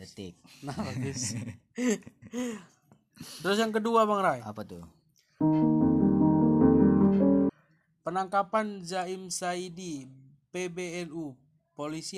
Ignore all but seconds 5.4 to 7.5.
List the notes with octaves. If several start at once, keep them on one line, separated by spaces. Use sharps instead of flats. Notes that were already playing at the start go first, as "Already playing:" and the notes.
D#3
A#3
F2
G3
D#3
A#3
F2
G3
G3
C#4